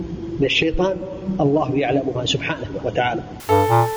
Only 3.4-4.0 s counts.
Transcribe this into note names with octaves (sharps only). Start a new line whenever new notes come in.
G2 A4
A#2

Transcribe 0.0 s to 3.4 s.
للشيطان الله يعلمها سبحانه وتعالى.